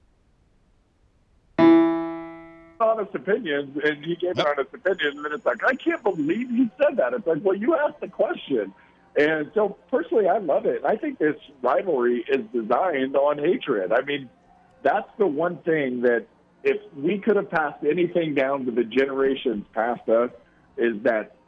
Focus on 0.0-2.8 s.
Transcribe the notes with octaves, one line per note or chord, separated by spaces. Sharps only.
E3